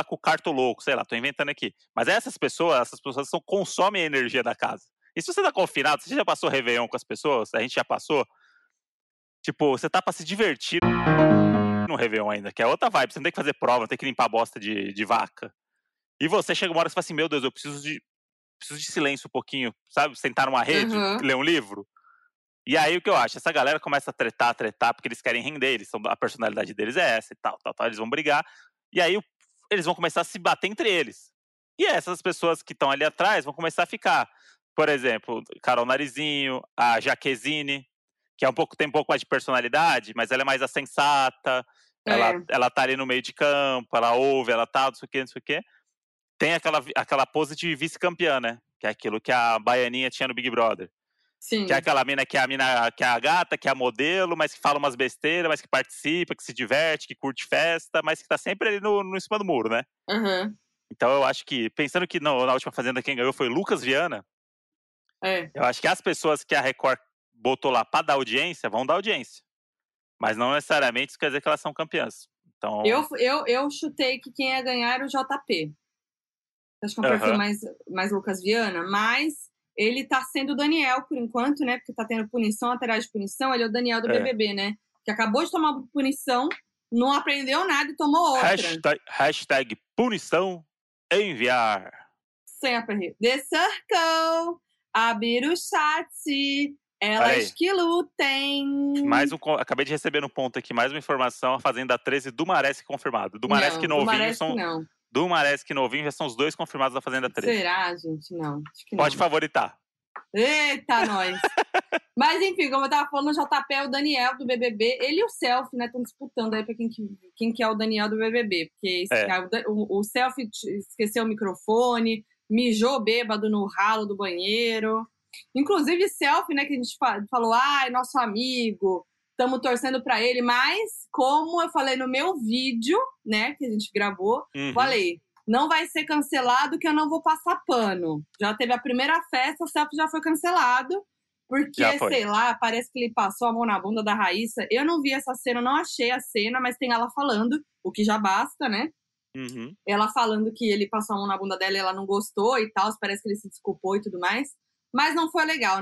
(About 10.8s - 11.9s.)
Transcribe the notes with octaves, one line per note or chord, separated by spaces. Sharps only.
A#1
D#3
D#4
G#2
G#2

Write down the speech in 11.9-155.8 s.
no Réveillon ainda, que é outra vibe. Você não tem que fazer prova, não tem que limpar bosta de, de vaca. E você chega uma hora você fala assim, meu Deus, eu preciso de, preciso de silêncio um pouquinho, sabe? Sentar numa rede, Uhum. ler um livro. E aí o que eu acho? Essa galera começa a tretar, tretar, porque eles querem render, eles são, a personalidade deles é essa e tal, tal, tal, eles vão brigar. E aí eles vão começar a se bater entre eles. E essas pessoas que estão ali atrás vão começar a ficar. Por exemplo, Carol Narizinho, a Jaquezine, que é um pouco, tem um pouco mais de personalidade, mas ela é mais sensata, É. ela, ela tá ali no meio de campo, ela ouve, ela tá, não sei o que, não sei o que. Tem aquela, aquela pose de vice-campeã, né? Que é aquilo que a Baianinha tinha no Big Brother. Sim. Que é aquela mina que é a mina, que é a gata, que é a modelo, mas que fala umas besteiras, mas que participa, que se diverte, que curte festa, mas que tá sempre ali no, no em cima do muro, né? Aham. Então eu acho que, pensando que no- na última Fazenda quem ganhou foi Lucas Viana, É. eu acho que as pessoas que a Record botou lá pra dar audiência, vão dar audiência. Mas não necessariamente isso quer dizer que elas são campeãs. Então, Eu, eu, eu chutei que quem ia ganhar era o JP. Acho que é um perfil mais, mais Lucas Viana, mas ele tá sendo o Daniel por enquanto, né? Porque tá tendo punição atrás de punição. Ele é o Daniel do É. BBB, né? Que acabou de tomar punição, não aprendeu nada e tomou outra. hashtag, hashtag Punição, enviar. Sem aperreio. The Circle, abrir o chat, elas que lutem. Mais um, acabei de receber um ponto aqui, mais uma informação, a Fazenda 13 do Maresc confirmado. Do Maresc não, novinho são... Não. Do Maresc novinho já são os dois confirmados da Fazenda 13. Será, gente? Não. Pode não. favoritar. Eita, nós! Mas enfim, como eu tava falando, o JP é o Daniel do BBB. Ele e o Selfie, né, estão disputando aí pra quem que, quem que é o Daniel do BBB. Porque esse É. cara, o, o Selfie esqueceu o microfone, mijou bêbado no ralo do banheiro. Inclusive, Selfie, né, que a gente fa- falou, ai, nosso amigo, estamos torcendo pra ele. Mas, como eu falei no meu vídeo, né, que a gente gravou, Uhum. Falei, não vai ser cancelado que eu não vou passar pano. Já teve a primeira festa, o Celso já foi cancelado. Porque, sei lá, parece que ele passou a mão na bunda da Raíssa. Eu não vi essa cena, não achei a cena, mas tem ela falando, o que já basta, né? Uhum. Ela falando que ele passou a mão na bunda dela e ela não gostou e tal, parece que ele se desculpou e tudo mais. Mas não foi legal,